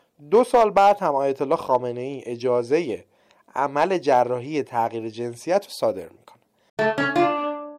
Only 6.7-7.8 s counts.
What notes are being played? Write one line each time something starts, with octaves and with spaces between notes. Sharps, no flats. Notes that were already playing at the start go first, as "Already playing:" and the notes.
A3
C#4
D4 F4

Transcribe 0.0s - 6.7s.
دو سال بعد هم آیت الله خامنه ای اجازه عمل جراحی تغییر جنسیت رو صادر می‌کنه.